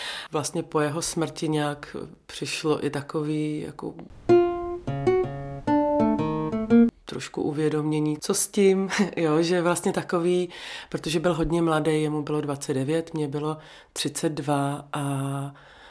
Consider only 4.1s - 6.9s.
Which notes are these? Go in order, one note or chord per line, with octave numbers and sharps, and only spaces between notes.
F4
C#3
F#4
C#3
D4
A3
D#3
A3
A#3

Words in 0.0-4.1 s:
Vlastně po jeho smrti nějak přišlo i takový jako